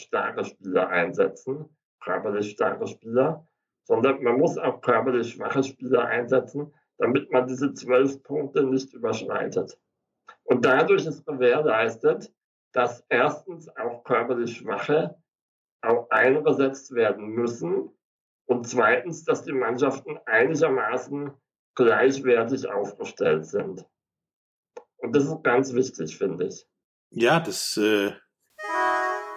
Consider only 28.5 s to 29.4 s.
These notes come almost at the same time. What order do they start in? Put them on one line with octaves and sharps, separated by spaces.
D#5 G#4 E4 F#4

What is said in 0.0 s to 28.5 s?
starke Spieler einsetzen, körperlich starke Spieler, sondern man muss auch körperlich schwache Spieler einsetzen, damit man diese zwölf Punkte nicht überschreitet. Und dadurch ist gewährleistet, dass erstens auch körperlich Schwache auch eingesetzt werden müssen und zweitens, dass die Mannschaften einigermaßen gleichwertig aufgestellt sind. Und das ist ganz wichtig, finde ich. Ja, das äh,